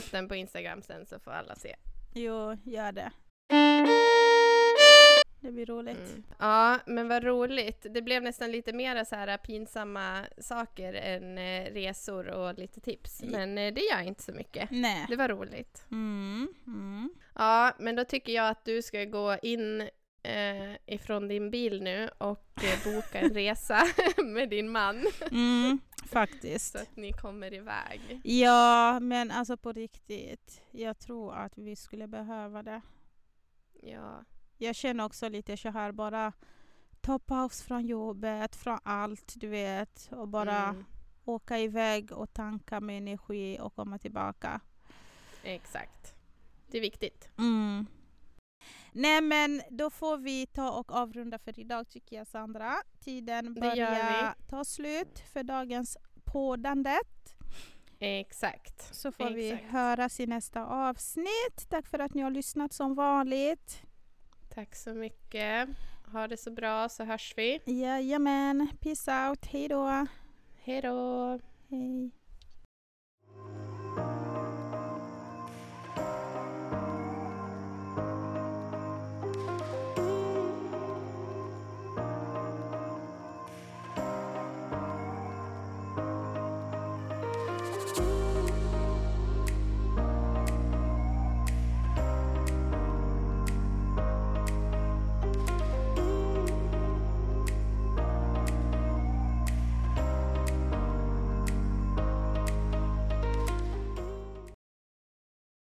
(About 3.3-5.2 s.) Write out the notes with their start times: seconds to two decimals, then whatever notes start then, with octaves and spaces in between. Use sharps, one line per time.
3.51 D4
3.87 A#4
4.78 D5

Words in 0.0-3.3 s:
upp den på Instagram sen så får alla se. Jo, gör det.